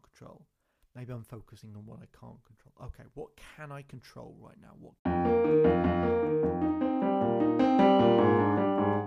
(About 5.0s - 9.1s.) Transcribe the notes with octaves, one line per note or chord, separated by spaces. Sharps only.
F2
A#3
D#3
F2
F2
A#3
D#3
F2
D#4
C4
G3
A#2
D#4
C4
G3
A#2
G#2
D4
G3
G#2